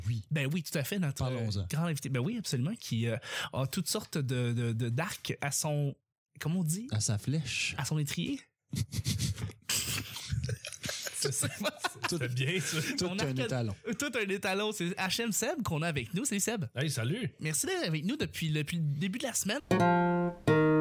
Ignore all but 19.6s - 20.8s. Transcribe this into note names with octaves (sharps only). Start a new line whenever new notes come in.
F#3
F3
D#3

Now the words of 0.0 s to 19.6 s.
ben oui. Ben oui, tout à fait. Notre euh, grand invité. Ben oui, absolument. Qui euh, a toutes sortes de, de, de d'arcs à son. Comment on dit? À sa flèche. À son étrier. C'est ça. C'était bien, ça. Tout On un arcade- étalon. Tout un étalon. C'est HM Seb qu'on a avec nous. Salut Seb. Hey, salut. Merci d'être avec nous depuis, le- depuis le début de la semaine.